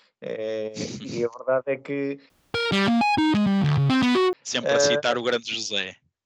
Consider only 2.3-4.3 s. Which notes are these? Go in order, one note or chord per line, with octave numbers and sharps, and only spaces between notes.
A#4
G3
A#3
G#5
D#4
G#3
G3
D2
C#3
C4
B3
F#4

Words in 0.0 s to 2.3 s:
É, e a verdade é que.